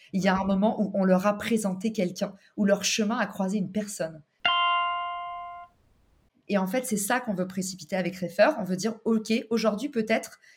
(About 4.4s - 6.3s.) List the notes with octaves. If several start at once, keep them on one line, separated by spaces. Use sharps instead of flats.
F5 C6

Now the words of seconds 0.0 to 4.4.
Il y a un moment où on leur a présenté quelqu'un, où leur chemin a croisé une personne.